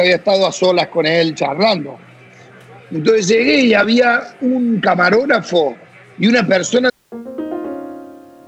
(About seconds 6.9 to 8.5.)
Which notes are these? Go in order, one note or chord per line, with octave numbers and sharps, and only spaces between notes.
A#3
C4
D#4
F4
C#4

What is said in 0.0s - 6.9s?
había estado a solas con él charlando. Entonces llegué y había un camarógrafo y una persona